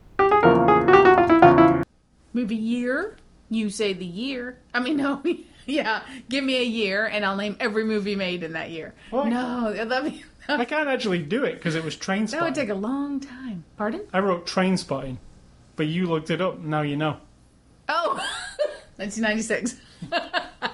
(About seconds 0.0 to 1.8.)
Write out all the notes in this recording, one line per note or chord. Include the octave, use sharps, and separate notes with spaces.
G4
G#4
E2 C#3 F3 A#3 A#4
G#4
F#4
G4
F#4
F4
E4
E2 C#3 F3 F4
E4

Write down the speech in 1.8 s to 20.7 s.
Movie year. You say the year. I mean, no. yeah, give me a year and I'll name every movie made in that year. What? No, that'd be, I can't actually do it because it was train that would take a long time. Pardon? I wrote Trainspotting, but you looked it up. Now you know. Oh, 1996.